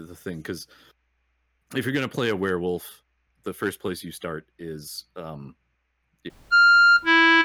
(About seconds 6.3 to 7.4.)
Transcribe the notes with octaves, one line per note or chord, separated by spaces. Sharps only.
F6
E4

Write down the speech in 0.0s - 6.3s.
the thing because if you're going to play a werewolf, the first place you start is, um, you